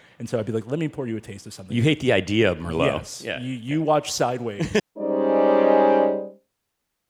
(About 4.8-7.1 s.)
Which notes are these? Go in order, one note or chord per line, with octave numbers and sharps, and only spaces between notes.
G3 G#3 C#4 D#4 C5 D5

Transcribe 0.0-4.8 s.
And so I'd be like, let me pour you a taste of something. You hate the idea of Merlot. Yes. Yeah. You, you watch Sideways.